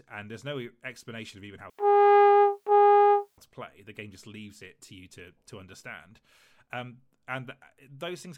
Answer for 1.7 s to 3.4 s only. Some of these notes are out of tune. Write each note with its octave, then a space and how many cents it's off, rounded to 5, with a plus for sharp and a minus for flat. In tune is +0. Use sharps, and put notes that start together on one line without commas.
G#4 -35
G#4 -25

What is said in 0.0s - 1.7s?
and there's no explanation of even how